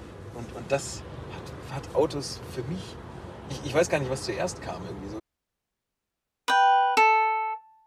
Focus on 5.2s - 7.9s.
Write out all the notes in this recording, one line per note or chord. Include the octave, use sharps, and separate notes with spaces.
B4 G5
A4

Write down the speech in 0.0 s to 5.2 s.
Und, und das hat, hat Autos für mich ich, ich, weiß gar nicht, was zuerst kam irgendwie so.